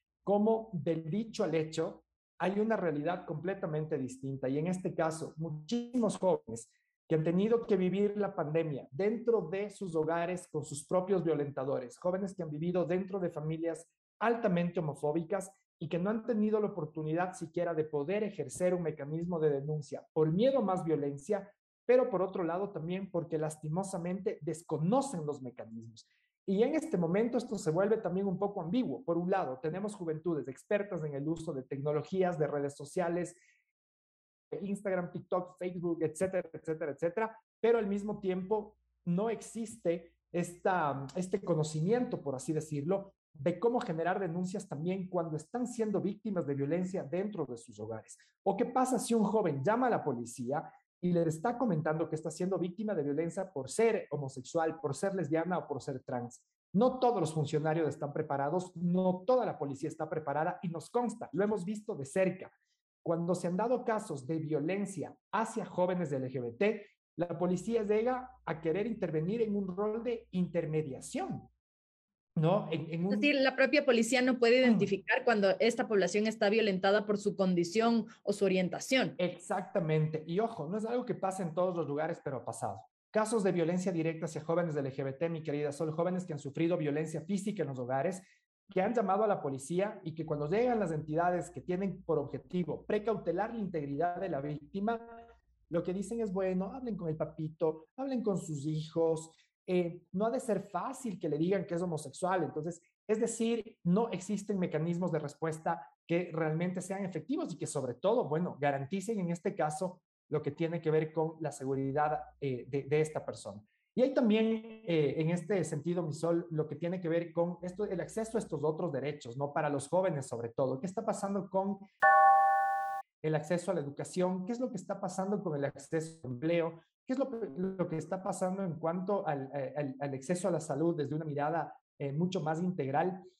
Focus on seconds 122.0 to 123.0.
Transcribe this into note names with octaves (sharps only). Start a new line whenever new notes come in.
D#5 G5 C#6 F#6 A6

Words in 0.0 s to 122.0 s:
cómo del dicho al hecho hay una realidad completamente distinta. Y en este caso, muchísimos jóvenes que han tenido que vivir la pandemia dentro de sus hogares con sus propios violentadores, jóvenes que han vivido dentro de familias altamente homofóbicas y que no han tenido la oportunidad siquiera de poder ejercer un mecanismo de denuncia por miedo a más violencia, pero por otro lado también porque lastimosamente desconocen los mecanismos. Y en este momento esto se vuelve también un poco ambiguo. Por un lado, tenemos juventudes expertas en el uso de tecnologías, de redes sociales, Instagram, TikTok, Facebook, etcétera, etcétera, etcétera, pero al mismo tiempo no existe esta, este conocimiento, por así decirlo, de cómo generar denuncias también cuando están siendo víctimas de violencia dentro de sus hogares. ¿O qué pasa si un joven llama a la policía y le está comentando que está siendo víctima de violencia por ser homosexual, por ser lesbiana o por ser trans? No todos los funcionarios están preparados, no toda la policía está preparada y nos consta, lo hemos visto de cerca. cuando se han dado casos de violencia hacia jóvenes de LGBT, la policía llega a querer intervenir en un rol de intermediación. ¿No? Es decir, la propia policía no puede identificar cuando esta población está violentada por su condición o su orientación. Exactamente. Y ojo, no es algo que pasa en todos los lugares, pero ha pasado. Casos de violencia directa hacia jóvenes del LGBT, mi querida, son jóvenes que han sufrido violencia física en los hogares, que han llamado a la policía y que cuando llegan las entidades que tienen por objetivo precautelar la integridad de la víctima, lo que dicen es, bueno, hablen con el papito, hablen con sus hijos, eh, no ha de ser fácil que le digan que es homosexual. Entonces, es decir, no existen mecanismos de respuesta que realmente sean efectivos y que sobre todo, bueno, garanticen en este caso lo que tiene que ver con la seguridad eh, de, esta persona. Y hay también, eh, en este sentido, mi sol, lo que tiene que ver con esto, el acceso a estos otros derechos, ¿no? Para los jóvenes sobre todo. ¿Qué está pasando con